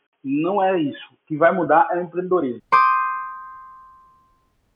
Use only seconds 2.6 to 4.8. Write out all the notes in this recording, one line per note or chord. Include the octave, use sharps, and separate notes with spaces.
C6 D6 D#6 G6